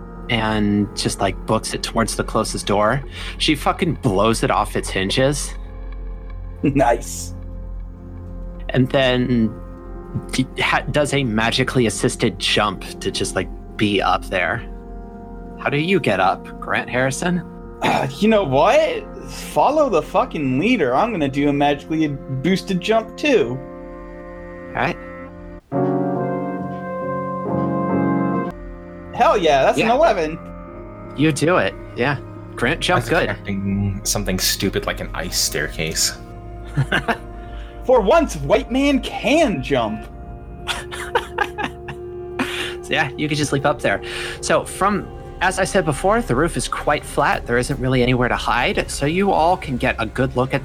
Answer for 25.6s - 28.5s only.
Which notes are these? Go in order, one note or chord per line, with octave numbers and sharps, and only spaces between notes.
C#3 F#3 A#3 D4 F#4 G4
C#3 F#3 A#3 D4 F#4 C5
F#2 C#3 F#3 C5
F#2 C#3 F#3
F#2 C#3 E3 G#3 C5
F#2 C#3 E3 G#3
F3 A#3